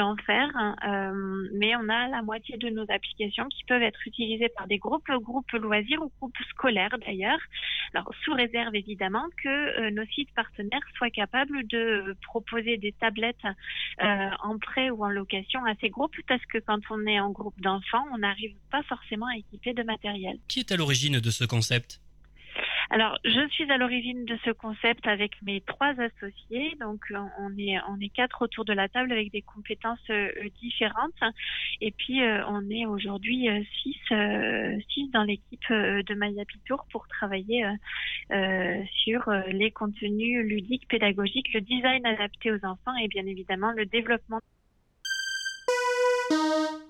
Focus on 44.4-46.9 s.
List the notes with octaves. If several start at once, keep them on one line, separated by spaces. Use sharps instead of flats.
G6
B4
D#4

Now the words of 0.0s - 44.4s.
en faire. mais on a la moitié de nos applications qui peuvent être utilisées par des groupes, groupes loisirs ou groupes scolaires d'ailleurs. Alors, sous réserve évidemment que nos sites partenaires soient capables de proposer proposer des tablettes euh, en prêt ou en location à ces groupes parce que quand on est en groupe d'enfants, on n'arrive pas forcément à équiper Qui est à l'origine de ce concept? Alors, je suis à l'origine de ce concept avec mes trois associés. Donc, on est on est quatre autour de la table avec des compétences euh, différentes. Et puis, euh, on est aujourd'hui euh, six six dans l'équipe de Maya Pitour pour travailler sur les contenus ludiques, pédagogiques, le design adapté aux enfants et bien évidemment le développement